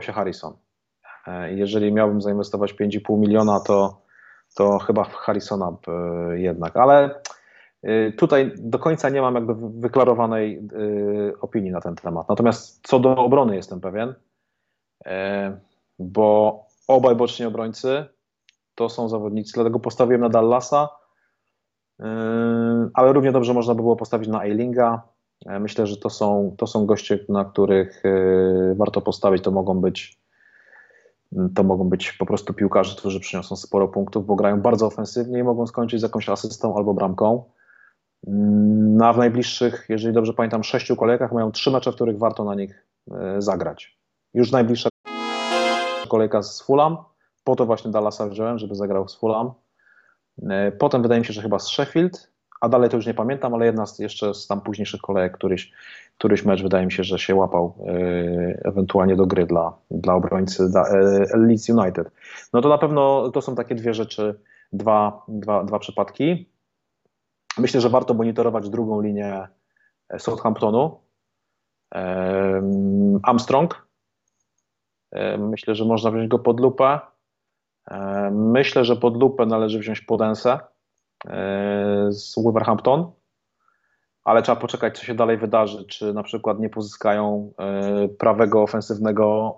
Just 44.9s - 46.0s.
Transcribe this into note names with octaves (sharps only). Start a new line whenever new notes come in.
A#3 C4 E4 G#4
F4 C5